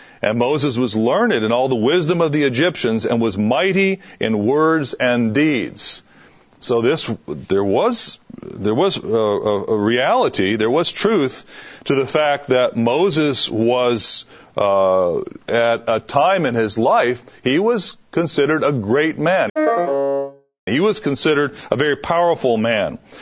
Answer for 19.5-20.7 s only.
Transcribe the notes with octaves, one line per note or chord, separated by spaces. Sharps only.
D#4
A#3
F3
C#3